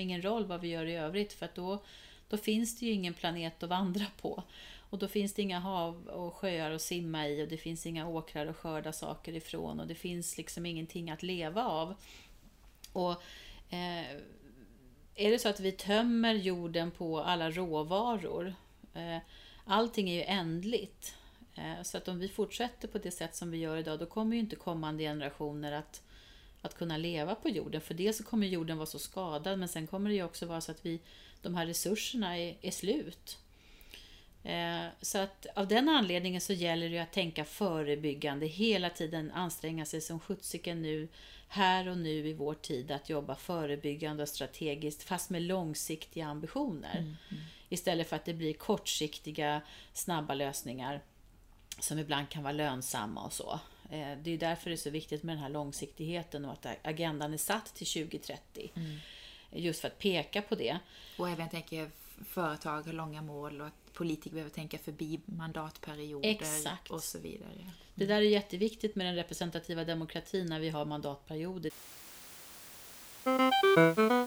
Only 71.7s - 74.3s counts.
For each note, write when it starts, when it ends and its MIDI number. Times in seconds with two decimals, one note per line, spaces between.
73.26 73.34 60
73.38 73.51 60
73.51 73.61 79
73.63 73.75 67
73.76 73.89 52
73.97 74.09 57
74.10 74.22 59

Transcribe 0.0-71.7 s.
ingen roll vad vi gör i övrigt, för att då, då finns det ju ingen planet att vandra på. Och då finns det inga hav och sjöar att simma i och det finns inga åkrar att skörda saker ifrån och det finns liksom ingenting att leva av. Och eh, Är det så att vi tömmer jorden på alla råvaror, eh, allting är ju ändligt. Eh, så att om vi fortsätter på det sätt som vi gör idag, då kommer ju inte kommande generationer att, att kunna leva på jorden. För dels så kommer jorden vara så skadad, men sen kommer det ju också vara så att vi, de här resurserna är, är slut. Eh, så att av den anledningen så gäller det att tänka förebyggande, hela tiden anstränga sig som sjuttsiken nu, här och nu i vår tid, att jobba förebyggande och strategiskt, fast med långsiktiga ambitioner. Mm, mm. Istället för att det blir kortsiktiga, snabba lösningar som ibland kan vara lönsamma och så. Eh, det är därför det är så viktigt med den här långsiktigheten och att agendan är satt till 2030. Mm. Just för att peka på det. Och även tänker företag har långa mål och att politiker behöver tänka förbi mandatperioder Exakt. och så vidare. Mm. Det där är jätteviktigt med den representativa demokratin när vi har mandatperioder.